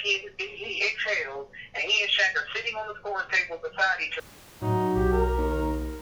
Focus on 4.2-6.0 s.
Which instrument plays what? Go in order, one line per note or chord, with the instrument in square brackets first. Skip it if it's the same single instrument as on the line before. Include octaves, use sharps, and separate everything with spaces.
[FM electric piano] A2 [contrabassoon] F#3 [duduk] D#4
[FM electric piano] B1 [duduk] G4
[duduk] A#4
[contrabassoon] D#2